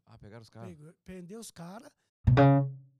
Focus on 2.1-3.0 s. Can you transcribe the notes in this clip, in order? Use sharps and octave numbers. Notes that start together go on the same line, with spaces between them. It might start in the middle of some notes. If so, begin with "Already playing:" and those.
B2
C#3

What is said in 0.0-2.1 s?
Ah, pegaram os caras. Prendeu os caras,